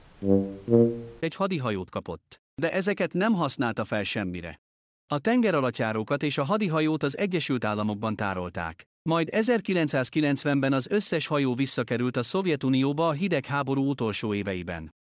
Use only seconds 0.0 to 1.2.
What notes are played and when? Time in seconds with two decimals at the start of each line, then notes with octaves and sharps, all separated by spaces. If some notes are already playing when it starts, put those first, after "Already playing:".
0.23 G2
0.69 A#2